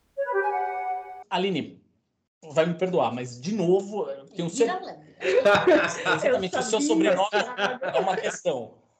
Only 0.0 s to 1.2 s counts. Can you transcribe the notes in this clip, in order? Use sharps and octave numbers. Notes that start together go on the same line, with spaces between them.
C#5
B4
G4
G#5
F#5